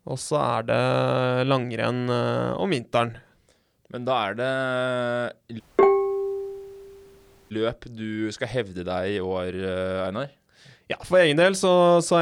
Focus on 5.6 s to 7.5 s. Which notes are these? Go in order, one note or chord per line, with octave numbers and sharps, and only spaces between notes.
G4 G5